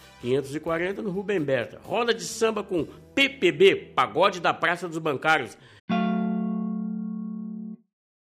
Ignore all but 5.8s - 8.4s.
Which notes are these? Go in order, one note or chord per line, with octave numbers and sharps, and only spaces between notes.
F#3 A3 F5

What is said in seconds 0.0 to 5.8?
540 no Rubem Berta. Roda de samba com PPB, Pagode da Praça dos Bancários,